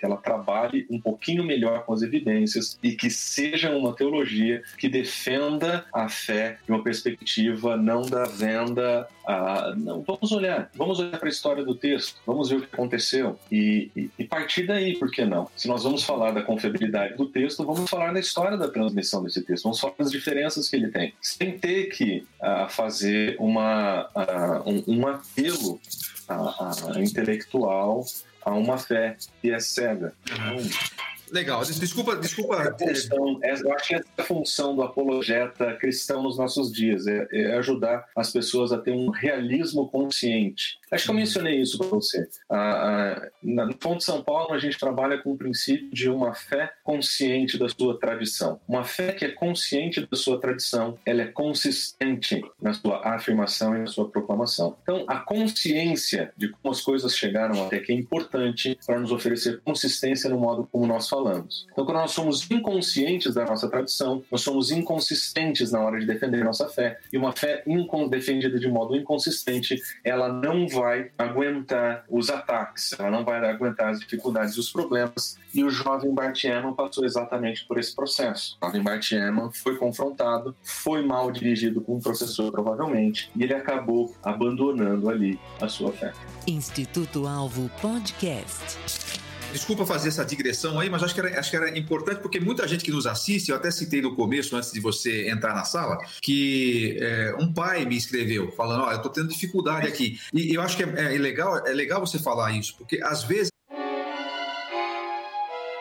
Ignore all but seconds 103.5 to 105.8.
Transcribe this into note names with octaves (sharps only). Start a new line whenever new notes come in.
C#4 D4 F#4 G#4 D5
F5 B5 F#6
F4 G4 D5 G#5 D#6 C#7
G#5
B4 E5 F5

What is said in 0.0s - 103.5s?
ela trabalhe um pouquinho melhor com as evidências e que seja uma teologia que defenda a fé de uma perspectiva não da venda, a, não, vamos olhar, vamos olhar para a história do texto, vamos ver o que aconteceu e, e, e partir daí, por que não? Se nós vamos falar da confiabilidade do texto, vamos falar da história da transmissão desse texto, vamos falar das diferenças que ele tem, sem ter que fazer uma, um, um, apelo intelectual a uma fé que é cega. Então, Legal, desculpa, desculpa. Função, eu acho que essa é a função do apologeta cristão nos nossos dias, é, é, ajudar as pessoas a ter um realismo consciente. Acho que eu mencionei isso para você. Ah, na Fonte de São Paulo, a gente trabalha com o princípio de uma fé consciente da sua tradição. Uma fé que é consciente da sua tradição, ela é consistente na sua afirmação e na sua proclamação. Então, a consciência de como as coisas chegaram até que é importante para nos oferecer consistência no modo como nós falamos. Então, quando nós somos inconscientes da nossa tradição, nós somos inconsistentes na hora de defender nossa fé. E uma fé defendida de modo inconsistente, ela não vai aguentar os ataques, ela não vai aguentar as dificuldades e os problemas. E o jovem Bart passou exatamente por esse processo. O jovem Bart foi confrontado, foi mal dirigido com um professor, provavelmente, e ele acabou abandonando ali a sua fé. Instituto Alvo Podcast. Desculpa fazer essa digressão aí, mas acho que, era, acho que era importante porque muita gente que nos assiste, eu até citei no começo, antes de você entrar na sala, que é, um pai me escreveu falando: Ó, oh, eu tô tendo dificuldade aqui. E eu acho que é, é, legal, é legal você falar isso, porque às vezes